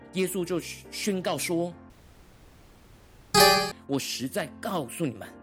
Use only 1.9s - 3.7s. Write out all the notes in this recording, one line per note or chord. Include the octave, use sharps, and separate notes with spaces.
G4 G#4 D5